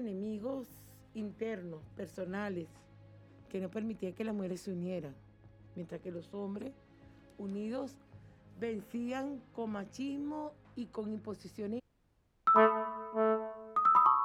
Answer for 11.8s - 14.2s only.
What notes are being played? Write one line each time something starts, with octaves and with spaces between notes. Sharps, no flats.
E6
A3 B5 D#6
A3
D#6
E6
B5 D#6
A5 C#6